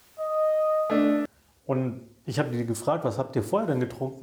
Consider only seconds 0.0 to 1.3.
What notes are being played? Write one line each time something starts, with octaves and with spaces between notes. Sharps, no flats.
D#5
A3 D4